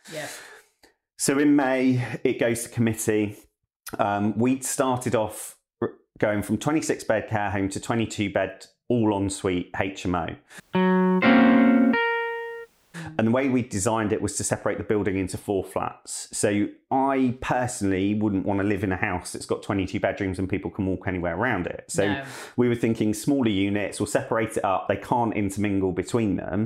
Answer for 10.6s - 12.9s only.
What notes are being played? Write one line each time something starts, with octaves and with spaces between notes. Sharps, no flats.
F#3
A#3 C4 C#4 F#4 C5
A#4